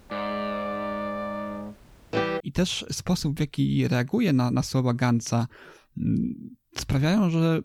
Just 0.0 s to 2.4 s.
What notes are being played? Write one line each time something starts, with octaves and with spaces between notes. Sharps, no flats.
G#2 D5
E3 G3 G4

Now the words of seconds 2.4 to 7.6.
I też sposób, w jaki reaguje na, na słowa Gansa, mm, sprawiają, że